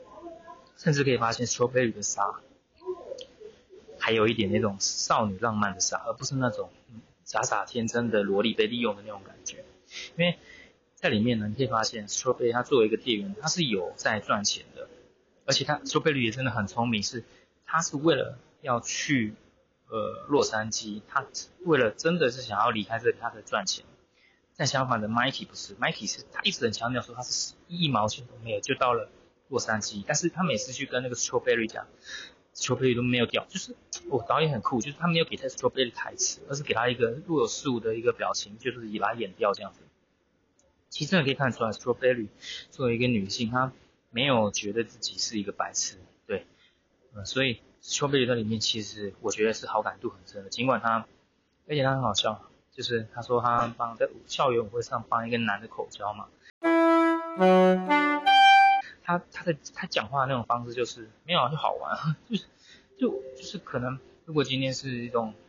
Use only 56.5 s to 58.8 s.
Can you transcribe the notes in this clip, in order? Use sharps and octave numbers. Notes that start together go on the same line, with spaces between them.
E4
F#3
D4
G5